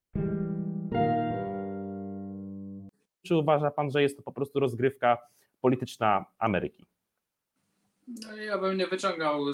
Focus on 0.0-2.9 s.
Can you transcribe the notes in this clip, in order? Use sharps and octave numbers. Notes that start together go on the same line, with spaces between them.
E3 G3 G#3
A#2 D#3 A#4 F5
G2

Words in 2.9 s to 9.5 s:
czy uważa Pan, że jest to po prostu rozgrywka polityczna Ameryki? No, ja bym nie wyciągał